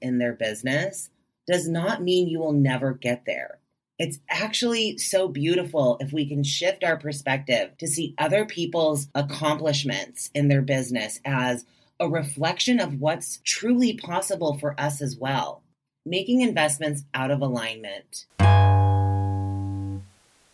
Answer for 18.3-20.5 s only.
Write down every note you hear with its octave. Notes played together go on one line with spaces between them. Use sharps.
G2 G#5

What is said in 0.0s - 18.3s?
in their business does not mean you will never get there. It's actually so beautiful if we can shift our perspective to see other people's accomplishments in their business as a reflection of what's truly possible for us as well. Making investments out of alignment